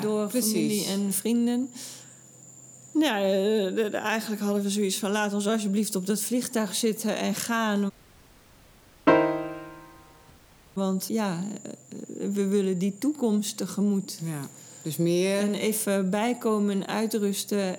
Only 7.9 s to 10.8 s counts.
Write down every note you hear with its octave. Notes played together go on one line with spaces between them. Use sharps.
D#3 D#4 E4 A#4 C5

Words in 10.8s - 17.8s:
Want ja, eh, we willen die toekomst tegemoet. Ja. Dus meer... En even bijkomen en uitrusten.